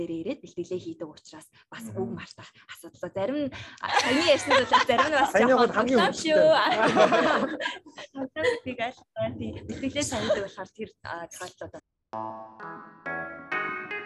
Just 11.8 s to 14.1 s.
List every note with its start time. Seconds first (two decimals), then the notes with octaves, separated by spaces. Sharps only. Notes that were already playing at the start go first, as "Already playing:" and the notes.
12.13 A2
12.60 E3 G#3
13.06 E2 C#4 E4
13.52 D#3 G#3 D#4 F#4
13.91 G#4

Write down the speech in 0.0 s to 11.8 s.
дээр ирээд бэлтгэлээ хийдэг учраас бас үг мартах асуудал. Зарим саяны ярьсан зүйл зарим нь бас хамгийн шүү. Тийг айлтгаа тий бэлтгэлээ санаадаг болохоор тэр тохиолдлууд